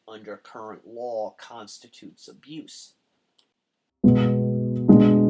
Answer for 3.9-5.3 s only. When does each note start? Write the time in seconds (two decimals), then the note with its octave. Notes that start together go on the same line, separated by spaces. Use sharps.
4.04 B2 G#3 B3
4.88 B2 G#3 D4